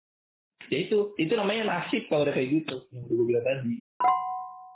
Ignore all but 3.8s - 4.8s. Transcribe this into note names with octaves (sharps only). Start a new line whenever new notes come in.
F#5 B5 C6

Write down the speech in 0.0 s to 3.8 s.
Ya itu, itu namanya nasib kalau udah kayak gitu yang gue bilang tadi.